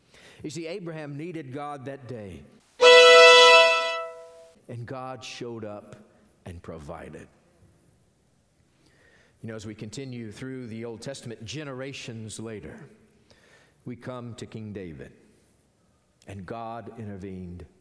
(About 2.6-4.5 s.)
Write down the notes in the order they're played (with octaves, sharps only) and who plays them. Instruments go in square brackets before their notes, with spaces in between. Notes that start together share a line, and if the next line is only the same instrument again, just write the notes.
[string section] B4 E5 E6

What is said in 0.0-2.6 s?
You see, Abraham needed God that day